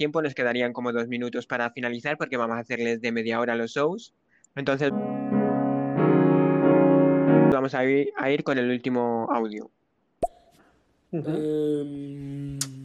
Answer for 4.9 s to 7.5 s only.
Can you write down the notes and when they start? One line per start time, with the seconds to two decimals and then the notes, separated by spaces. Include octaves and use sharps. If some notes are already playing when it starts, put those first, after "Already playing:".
Already playing: C#3 G#3 B3
5.31 C#3 G#3 B3
5.96 D#3 F#3 C#4 F4 G#4
6.61 D#3 F#3 C#4 F4 G#4
7.27 D#3 F#3 A#3 C#4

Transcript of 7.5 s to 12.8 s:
vamos a ir, a ir con el último audio. Em,